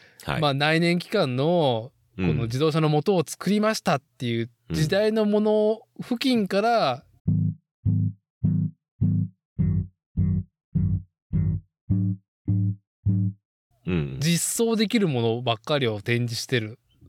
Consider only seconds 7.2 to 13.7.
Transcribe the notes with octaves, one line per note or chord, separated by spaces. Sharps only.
G#2 D#3 F#3 B3
G#2 D#3 F#3 B3
G#2 D#3 F#3 B3
G#2 D#3 F#3 B3
G#1 F#2 D#3 F#3
G#1 F#2 D#3 F#3
G#1 F#2 D#3 F#3
G#1 F#2 D#3 F#3
G#2 F#3 D4
G#2 F#3 D4
G#2 F#3 D4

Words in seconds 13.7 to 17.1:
うん。実装できるものばっかりを展示してる